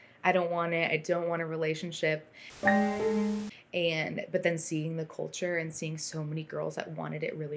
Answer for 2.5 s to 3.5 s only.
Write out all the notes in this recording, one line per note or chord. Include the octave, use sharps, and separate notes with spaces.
G#3 D5 G5 A#6
A4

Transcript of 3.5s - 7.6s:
and but then seeing the culture and seeing so many girls that wanted it really